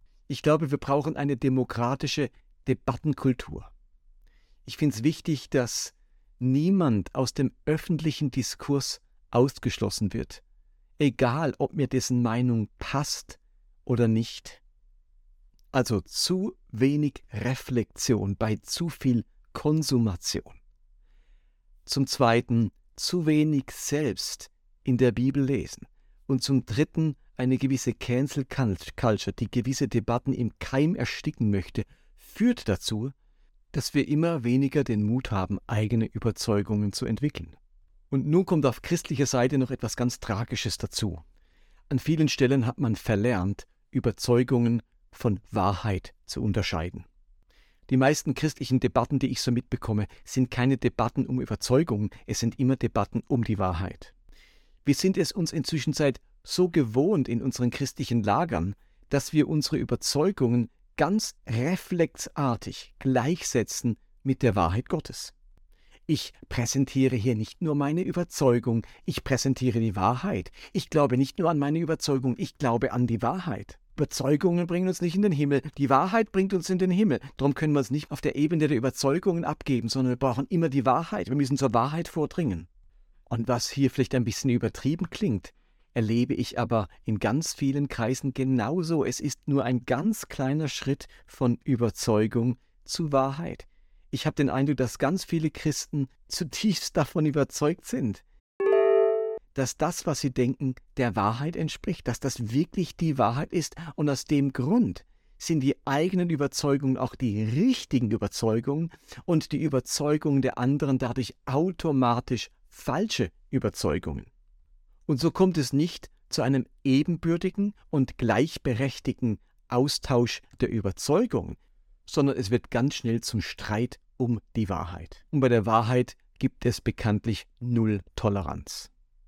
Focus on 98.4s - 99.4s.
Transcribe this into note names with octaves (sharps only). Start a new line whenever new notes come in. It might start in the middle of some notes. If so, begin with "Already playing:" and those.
G4
A4
E5